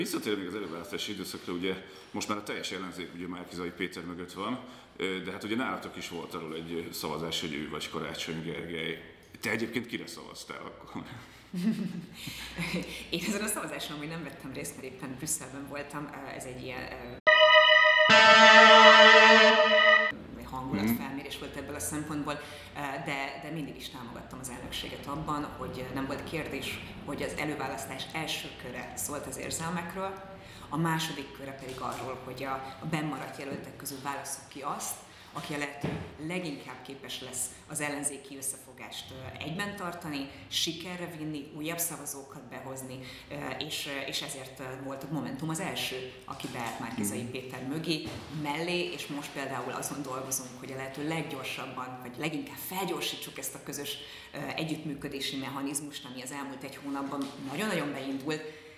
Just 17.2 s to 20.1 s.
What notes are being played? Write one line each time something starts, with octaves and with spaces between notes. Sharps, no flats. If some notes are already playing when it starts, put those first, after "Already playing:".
D#5 B5
A3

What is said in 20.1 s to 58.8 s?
hangulatfelmérés volt ebből a szempontból, de, de mindig is támogattam az elnökséget abban, hogy nem volt kérdés, hogy az előválasztás első köre szólt az érzelmekről, a második köre pedig arról, hogy a, a bennmaradt jelöltek közül válaszok ki azt, aki a lehető leginkább képes lesz az ellenzéki összefogást egyben tartani, sikerre vinni, újabb szavazókat behozni, és, és ezért volt a Momentum az első, aki beállt Márkizai mhm. Péter mögé, mellé, és most például azon dolgozunk, hogy a lehető leggyorsabban, vagy leginkább felgyorsítsuk ezt a közös együttműködési mechanizmust, ami az elmúlt egy hónapban nagyon-nagyon beindult,